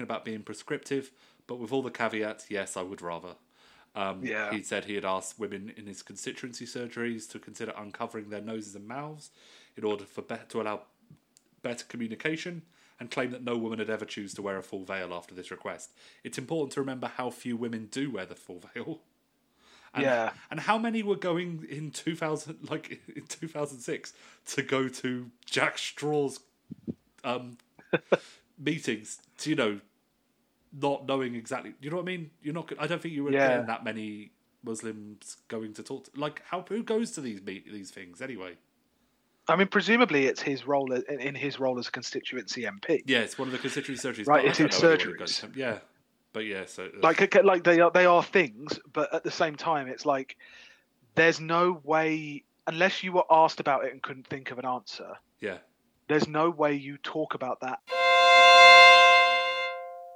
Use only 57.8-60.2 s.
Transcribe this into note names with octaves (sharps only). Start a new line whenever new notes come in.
C5 F5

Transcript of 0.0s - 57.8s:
about being prescriptive, but with all the caveats, yes, I would rather. Um, Yeah. He said he had asked women in his constituency surgeries to consider uncovering their noses and mouths in order for be- to allow better communication and claimed that no woman had ever choose to wear a full veil after this request. It's important to remember how few women do wear the full veil. And, Yeah. and how many were going in 2000 like in 2006 to go to Jack Straw's um meetings to, you know not knowing exactly you know what I mean you're not I don't think you were Yeah. getting that many Muslims going to talk to, like how who goes to these meet these things anyway I mean, presumably it's his role in his role as a constituency MP. yeah it's one of the constituency surgeries Right, but it's don't in know anyone who surgeries. yeah but yeah so Like, like they are they are things, but at the same time, it's like there's no way unless you were asked about it and couldn't think of an answer. yeah there's no way you talk about that